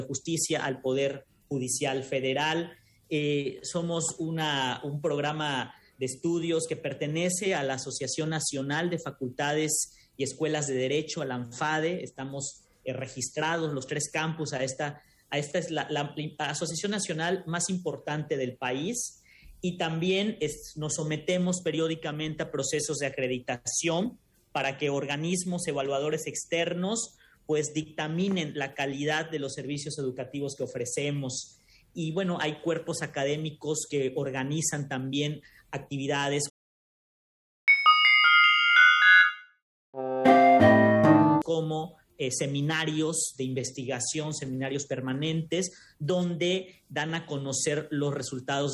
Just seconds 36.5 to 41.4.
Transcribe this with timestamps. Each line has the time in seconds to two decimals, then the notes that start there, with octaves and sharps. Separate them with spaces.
37.68 C#7
37.86 D#6
38.05 C7
38.24 F6
38.44 F7
38.76 F#6
39.02 G#6
39.96 C3
40.25 C4 G4 F5
40.60 A2 G3 D#5
41.04 C#2 D#3 D4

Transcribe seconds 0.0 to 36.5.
Justicia, al Poder Judicial Federal. somos un programa de estudios que pertenece a la Asociación Nacional de Facultades y escuelas de derecho, a la ANFADE, estamos eh, registrados los tres campus, a esta, a esta es la, asociación nacional más importante del país y también nos sometemos periódicamente a procesos de acreditación para que organismos evaluadores externos pues dictaminen la calidad de los servicios educativos que ofrecemos. Y bueno, hay cuerpos académicos que organizan también actividades